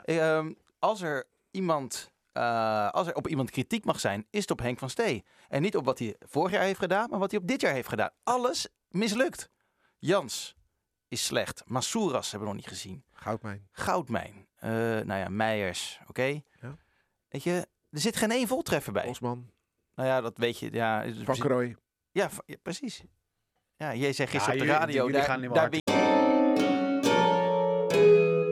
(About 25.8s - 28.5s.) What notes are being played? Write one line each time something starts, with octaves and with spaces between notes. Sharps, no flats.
C4 C#4 D#4 F#4 A4 D5
C#4 F#4
F3 A4 A#4 C#5 D5
E3 G#4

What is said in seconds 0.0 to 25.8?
Ehm, als er iemand, eh, als er op iemand kritiek mag zijn, is het op Henk van Stee. En niet op wat hij vorig jaar heeft gedaan, maar wat hij op dit jaar heeft gedaan. Alles mislukt. Jans is slecht. Masouras hebben we nog niet gezien. Goudmijn. Goudmijn. eh nou ja, Meijers. Oké. Ja. Weet je, er zit geen één voltreffer bij. Osman. Nou ja, dat weet je. Ja, is- Van Krooij. ja, ja, precies. Ja, jij zegt gisteren Ja, op de radio, jullie daar, gaan niet wel daar, ben